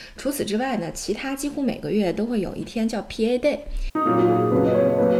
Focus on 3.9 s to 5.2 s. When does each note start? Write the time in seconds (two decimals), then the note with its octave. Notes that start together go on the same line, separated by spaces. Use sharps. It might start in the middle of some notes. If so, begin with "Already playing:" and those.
3.95 D#4
4.06 A#2 F#3 A#3 F4
4.18 F#4
4.29 G#4
4.51 F2 C#3 F#3 A#3 B4
4.65 D#5
4.75 C#5
4.98 F#3 A#3 B4